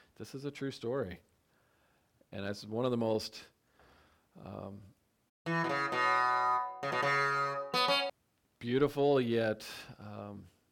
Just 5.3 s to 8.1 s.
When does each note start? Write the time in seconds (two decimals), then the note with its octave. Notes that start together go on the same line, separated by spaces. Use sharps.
5.46 E3
5.64 B2
5.69 C#3
5.92 B2
6.83 C#3
6.92 B2
7.02 C#3
7.74 B3
7.88 C#4